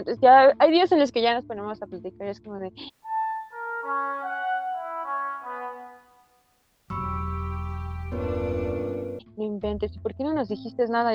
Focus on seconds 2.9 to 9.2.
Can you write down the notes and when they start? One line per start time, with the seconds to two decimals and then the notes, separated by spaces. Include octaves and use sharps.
3.06 A5
3.52 A#4
3.83 C#4
4.23 F#5
4.74 E4
5.04 C#4
5.43 B3
6.90 E1 D#2 F#3 G4 B5 C#6 E6
8.12 G2 A#2 B3 C#4 D4 B4 C#5